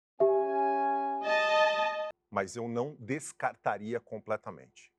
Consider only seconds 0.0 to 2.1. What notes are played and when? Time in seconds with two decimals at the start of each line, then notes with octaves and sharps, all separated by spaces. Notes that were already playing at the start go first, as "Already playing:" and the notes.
0.20 C#4 G4 E5 G#5
1.23 D#5 A5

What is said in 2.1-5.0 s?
mas eu não descartaria completamente.